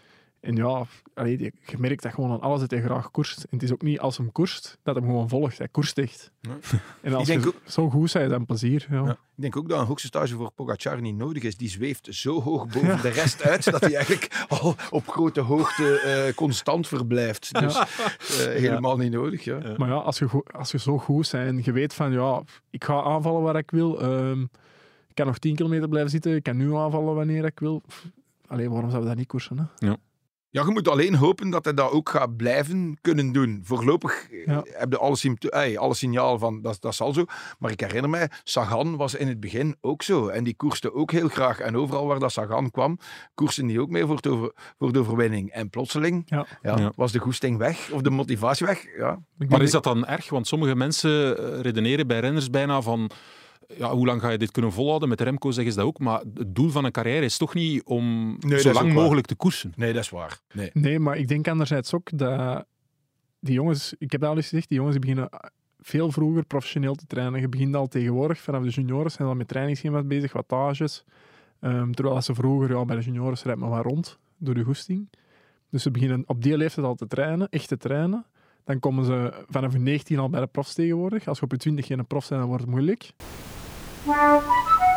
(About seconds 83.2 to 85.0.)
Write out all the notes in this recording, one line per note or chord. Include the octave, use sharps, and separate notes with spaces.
D4
B5
E6
F#5